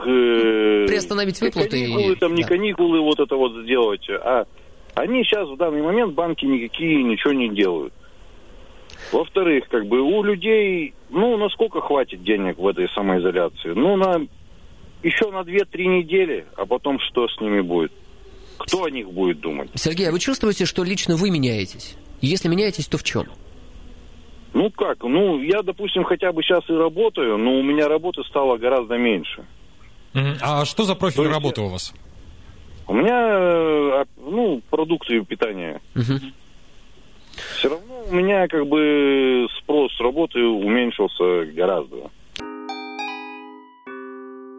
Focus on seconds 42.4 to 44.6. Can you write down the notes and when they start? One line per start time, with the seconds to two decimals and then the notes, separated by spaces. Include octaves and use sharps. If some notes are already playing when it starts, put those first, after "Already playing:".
Already playing: C4 D#4 G#4
42.69 G5
42.99 G#5
43.08 B5
43.87 C4 G4